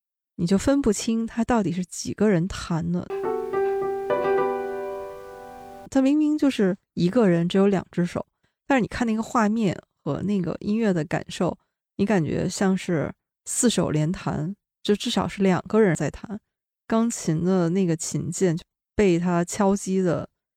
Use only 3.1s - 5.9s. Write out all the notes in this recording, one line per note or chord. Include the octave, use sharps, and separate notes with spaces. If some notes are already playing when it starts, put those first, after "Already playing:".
Already playing: G4
F#4 A4
G4
G4
B4 D5
F#4
G4
G4 B4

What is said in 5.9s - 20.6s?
他明明就是一个人，只有两只手，但是你看那个画面和那个音乐的感受，你感觉像是四手连弹，就至少是两个人在弹。钢琴的那个琴键被他敲击的